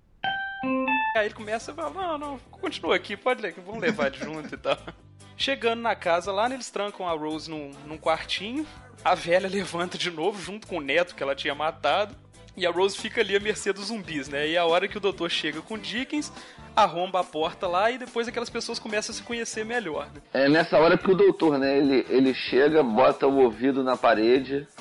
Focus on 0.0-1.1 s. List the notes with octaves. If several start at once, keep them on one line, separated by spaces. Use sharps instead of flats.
G5
C4
A5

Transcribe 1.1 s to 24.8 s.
Aí ele começa a falar, não, não, continua aqui, pode ler, vamos levar junto e tal. Chegando na casa lá, eles trancam a Rose num, num quartinho, a velha levanta de novo, junto com o neto que ela tinha matado, e a Rose fica ali à mercê dos zumbis, né? E a hora que o doutor chega com o Dickens, arromba a porta lá e depois aquelas pessoas começam a se conhecer melhor, né? É nessa hora que o doutor, né, ele, ele chega, bota o ouvido na parede,